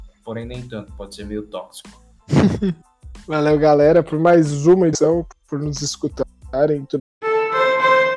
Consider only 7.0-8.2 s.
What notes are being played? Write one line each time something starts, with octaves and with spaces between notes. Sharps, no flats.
A4
C5
C5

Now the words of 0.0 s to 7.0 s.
Porém, nem tanto, pode ser meio tóxico. Valeu, galera, por mais uma edição, por nos escutarem.